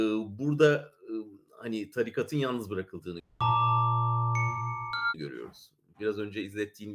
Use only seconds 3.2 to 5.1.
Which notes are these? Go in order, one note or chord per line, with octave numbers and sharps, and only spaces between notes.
A#2 A5 A#5 D6
C#7
F6